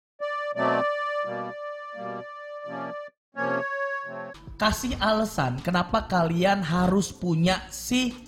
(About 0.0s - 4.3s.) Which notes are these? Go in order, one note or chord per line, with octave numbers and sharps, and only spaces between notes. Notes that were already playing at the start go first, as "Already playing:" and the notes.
D5
B2 F#3 A3 C4 D5
B2 G3 A#3
B2 G3 A#3
C3 F3 A#3 C#4
C3 F3 A#3 C#4 C#5
C3 F3 A3 C4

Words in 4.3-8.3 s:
kasih alasan kenapa kalian harus punya si